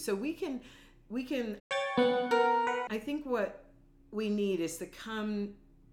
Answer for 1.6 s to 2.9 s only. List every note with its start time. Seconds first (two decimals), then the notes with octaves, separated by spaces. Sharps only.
1.71 C#5 G5 A6
1.97 B3 F#5
2.31 A#4
2.67 B4 F#5